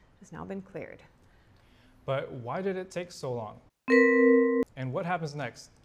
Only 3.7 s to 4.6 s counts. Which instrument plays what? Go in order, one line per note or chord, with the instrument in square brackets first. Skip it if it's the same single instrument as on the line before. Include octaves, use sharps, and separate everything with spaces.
[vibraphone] C4 A#4 B4